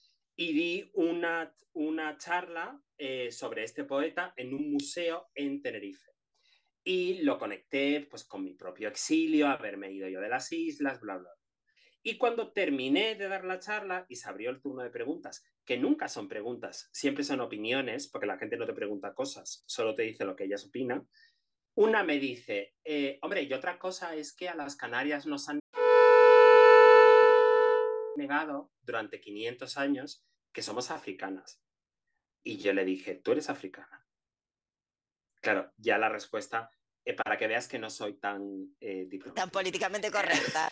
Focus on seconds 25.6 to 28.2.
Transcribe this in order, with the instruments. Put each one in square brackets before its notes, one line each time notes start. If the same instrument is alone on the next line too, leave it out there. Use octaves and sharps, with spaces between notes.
[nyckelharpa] A4 B4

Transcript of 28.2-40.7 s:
negado durante 500 años que somos africanas. Y yo le dije, ¿tú eres africana? Claro, ya la respuesta, eh, para que veas que no soy tan eh, Tan políticamente correcta.